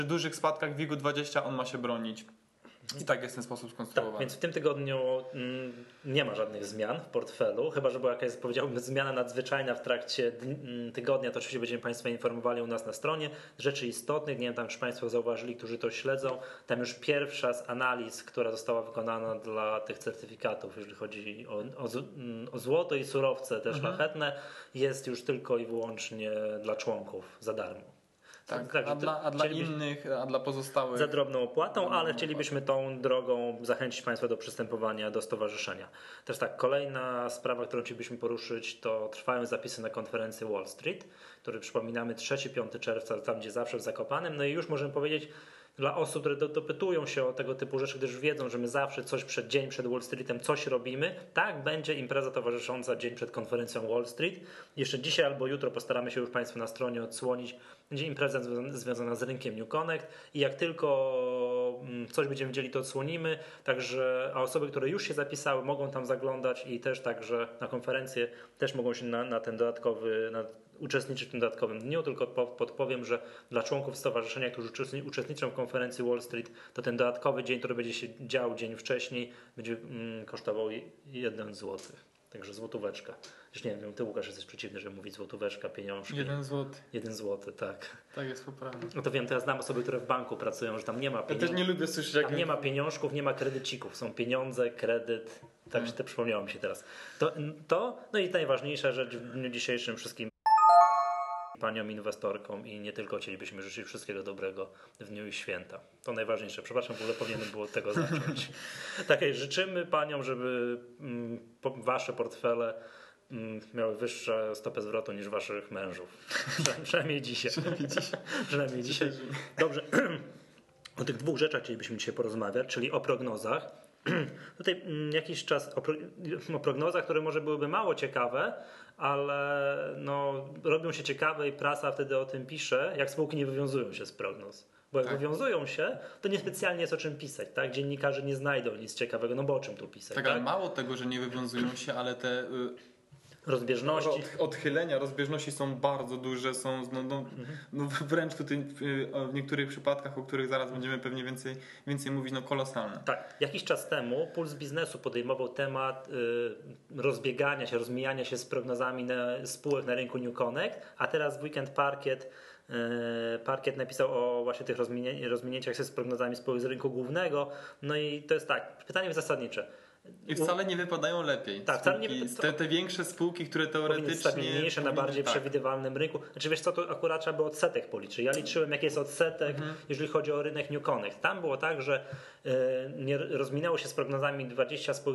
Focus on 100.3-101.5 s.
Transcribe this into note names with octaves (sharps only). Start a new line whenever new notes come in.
A5
D#6
F5
C#6